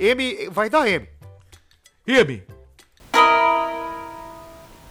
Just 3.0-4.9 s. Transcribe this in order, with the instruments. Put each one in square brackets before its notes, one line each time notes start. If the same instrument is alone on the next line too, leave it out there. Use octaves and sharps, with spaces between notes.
[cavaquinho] E4 A#4 D#5 B5